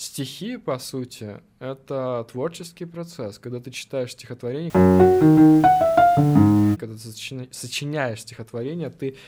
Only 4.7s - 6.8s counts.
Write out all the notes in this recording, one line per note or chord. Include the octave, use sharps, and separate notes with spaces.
F#2
F#4
D#3
D#3
F#5
E5
F5
D3
G#2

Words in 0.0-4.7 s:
стихи, по сути, это творческий процесс. Когда ты читаешь стихотворение,